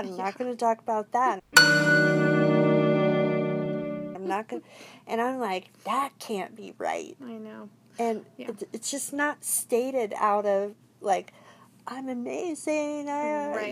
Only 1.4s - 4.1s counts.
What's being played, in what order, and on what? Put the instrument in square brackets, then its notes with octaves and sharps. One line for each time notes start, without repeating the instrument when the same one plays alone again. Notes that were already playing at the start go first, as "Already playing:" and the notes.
[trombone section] D#3 F#3 [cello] A3 D4 [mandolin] F#6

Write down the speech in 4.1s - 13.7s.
I'm not going, and I'm like, that can't be right I know. and Yeah. it, it's just not stated out of like i'm amazing I, Right.